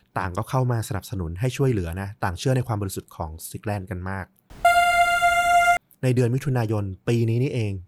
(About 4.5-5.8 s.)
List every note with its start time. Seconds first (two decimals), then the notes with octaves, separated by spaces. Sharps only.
4.65 F5